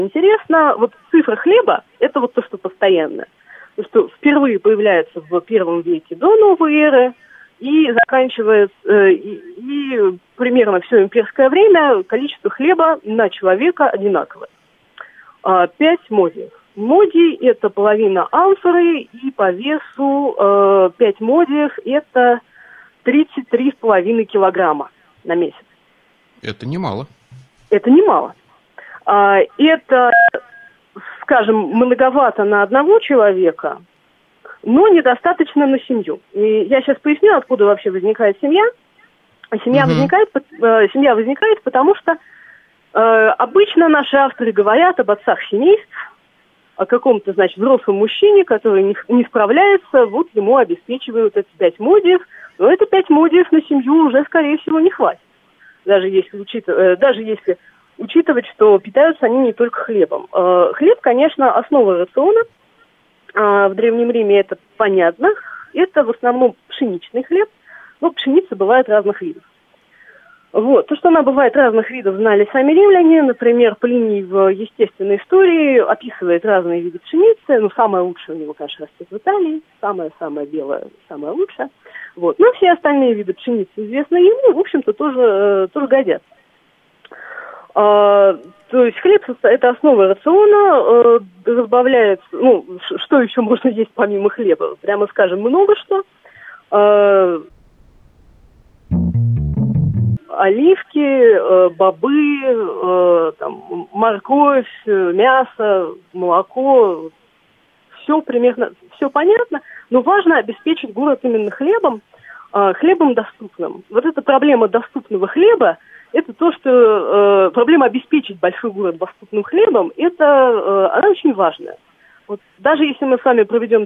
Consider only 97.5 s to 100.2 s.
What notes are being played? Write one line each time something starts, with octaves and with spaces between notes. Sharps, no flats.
E2 F3 F#3 A#3
A#2
D2
C3 G#3 A3
G#1 G2 C#3 E3
G2 A#2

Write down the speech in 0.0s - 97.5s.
интересно. Вот цифра хлеба– это вот то, что постоянно. То, что впервые появляется в первом веке до новой эры– и заканчивается, э, и, и примерно все имперское время количество хлеба на человека одинаковое. А, пять модиев. Моди– это половина амфоры, и по весу э, 5 модиев– это 33,5 килограмма на месяц. Это немало. Это немало. А, это, скажем, многовато на одного человека– но недостаточно на семью. И я сейчас поясню, откуда вообще возникает семья. Семья, угу. возникает, э, семья возникает, потому что э, обычно наши авторы говорят об отцах семейств, о каком-то, значит, взрослом мужчине, который не, не справляется, вот ему обеспечивают эти пять модиев, но это пять модиев на семью уже, скорее всего, не хватит. Даже если, учитывать, э, даже если учитывать, что питаются они не только хлебом. Э, хлеб, конечно, основа рациона– а, в Древнем Риме это понятно. Это в основном пшеничный хлеб, но пшеница бывает разных видов. Вот. То, что она бывает разных видов, знали сами римляне. Например, Плиний в естественной истории описывает разные виды пшеницы. Ну, самое лучшее у него, конечно, растет в Италии. Самое-самое белое, самое лучшее. Вот. Но все остальные виды пшеницы, известные ему, в общем-то, тоже, э, тоже годятся. А, то есть хлеб– это основа рациона, э, разбавляется, ну, что еще можно есть помимо хлеба? Прямо скажем, много что. Э,